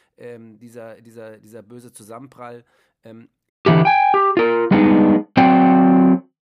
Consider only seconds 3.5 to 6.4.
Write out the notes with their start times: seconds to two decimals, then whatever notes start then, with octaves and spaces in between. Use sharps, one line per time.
3.66 D3 E3 E4 G4
3.85 G5 G#5
4.14 G4
4.37 F4 A#4
4.71 G3 G#3 B3 D4 D#4
5.37 F#3 C4 C5 D5 F#5 G5